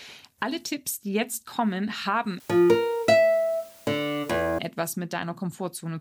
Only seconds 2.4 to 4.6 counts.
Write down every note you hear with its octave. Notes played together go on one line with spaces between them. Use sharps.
F3
A#4
E5
D3
E2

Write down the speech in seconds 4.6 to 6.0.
etwas mit deiner Komfortzone